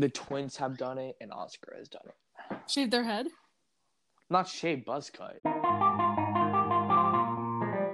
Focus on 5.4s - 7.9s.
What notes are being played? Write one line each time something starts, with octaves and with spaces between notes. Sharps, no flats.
D#3 D#4
F4
G#2
G4
G#2
F4
G#2 D#4
F4
D#3
G4
G#2
F4
F3 G4
F4
G4
A#2 F4
A#2
F3 G#3
G3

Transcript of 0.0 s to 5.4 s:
the twins have done it, and Oscar has done it. Shaved their head? Not shave buzz cut.